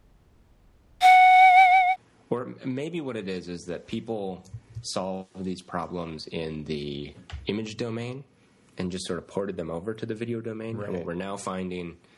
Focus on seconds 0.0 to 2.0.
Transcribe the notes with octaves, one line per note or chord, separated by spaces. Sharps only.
F#5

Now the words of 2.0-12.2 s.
or maybe what it is, is that people solve these problems in the image domain and just sort of ported them over to the video domain. Right. And what we're now finding,